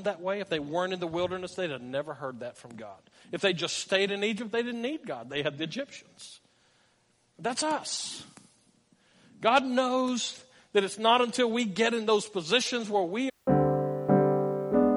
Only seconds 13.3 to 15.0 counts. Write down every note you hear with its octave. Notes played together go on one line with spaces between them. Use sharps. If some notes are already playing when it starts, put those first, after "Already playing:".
D3 G3 C4
D3 G3 C4
G#3 B3 D4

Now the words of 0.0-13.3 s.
that way, if they weren't in the wilderness, they'd have never heard that from God. If they just stayed in Egypt, they didn't need God. They had the Egyptians. That's us. God knows that it's not until we get in those positions where we